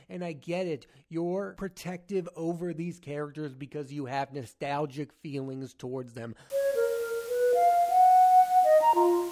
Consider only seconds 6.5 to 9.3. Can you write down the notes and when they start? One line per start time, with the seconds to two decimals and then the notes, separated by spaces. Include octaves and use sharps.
6.51 C#5
6.75 A#4
7.29 B4
7.55 F5
7.90 F#5
8.64 D#5
8.82 A#5
8.95 F4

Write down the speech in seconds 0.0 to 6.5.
And I get it. You're protective over these characters because you have nostalgic feelings towards them.